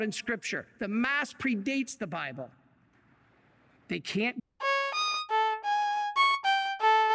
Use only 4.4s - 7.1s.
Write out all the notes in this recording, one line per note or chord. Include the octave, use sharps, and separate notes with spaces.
C#5
D#6
A4
G#5
C#6
G5
A4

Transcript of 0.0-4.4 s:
in Scripture. The Mass predates the Bible. They can't